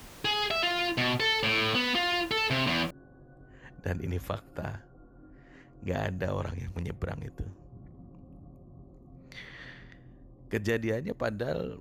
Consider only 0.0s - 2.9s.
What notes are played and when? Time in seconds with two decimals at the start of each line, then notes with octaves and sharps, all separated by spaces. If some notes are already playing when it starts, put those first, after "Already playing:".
0.25 G#4
0.51 E5
0.63 F4
0.98 B2
1.20 A4
1.43 A2
1.75 B3
1.95 F4
2.31 A4
2.50 C3
2.67 E2